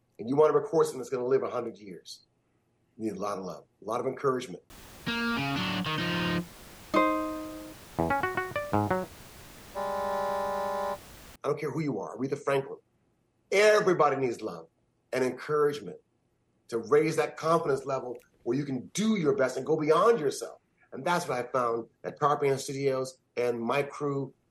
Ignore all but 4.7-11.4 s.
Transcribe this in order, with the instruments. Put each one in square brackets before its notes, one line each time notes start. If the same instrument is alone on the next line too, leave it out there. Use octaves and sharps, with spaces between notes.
[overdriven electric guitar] A#3
C#3
F#3 D4
D#3
F3 D#4
[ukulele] D#4 C5
[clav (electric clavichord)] E2
C#4
F#4
F#4
D5
G#2
F#3
[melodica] G3 G#3